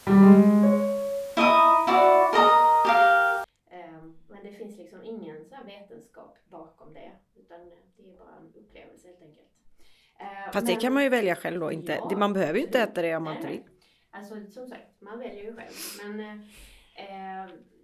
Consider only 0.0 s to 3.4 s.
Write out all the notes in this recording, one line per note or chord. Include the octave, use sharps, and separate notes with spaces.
G3
G#3
C#5
E4 D#5 A#5 D#6
E4 F#4 D5
A#4 D#5 A#5 D#6
G4 A#4 F5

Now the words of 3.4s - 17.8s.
Ehm, Men det finns liksom ingen så vetenskap bakom det. Utan det är bara en upplevelse helt enkelt. Ehm, Fast det men- kan man ju välja själv då, inte, Ja, det- man behöver ju inte äta det om man inte vill. Alltså som sagt, man väljer ju själv. Men eh,